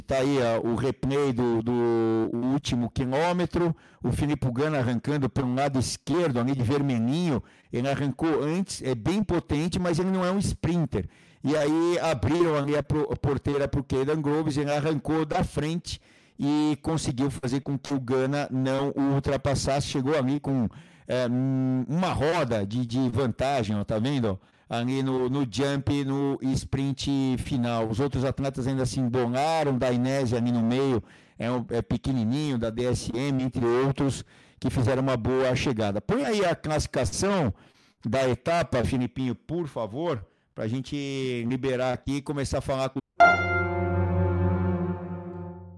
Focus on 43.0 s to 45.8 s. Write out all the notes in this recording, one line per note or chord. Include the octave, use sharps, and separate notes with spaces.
F#2 F3 F#3 F5